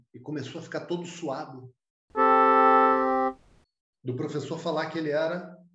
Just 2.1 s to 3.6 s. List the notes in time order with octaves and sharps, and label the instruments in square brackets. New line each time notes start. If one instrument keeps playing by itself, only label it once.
[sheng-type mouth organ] C4 G4 [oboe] A4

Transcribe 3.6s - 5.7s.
Do professor falar que ele era.